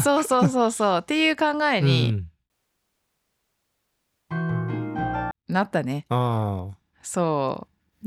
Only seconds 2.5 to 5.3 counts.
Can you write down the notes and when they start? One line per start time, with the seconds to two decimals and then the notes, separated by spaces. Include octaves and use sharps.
4.30 E3 F#4 C6 C#6 G6 C7
4.49 A#2
4.68 G#3 A#3 D#4 F4
4.95 A#1 F3 A#3 G5
5.13 D5 A5 F6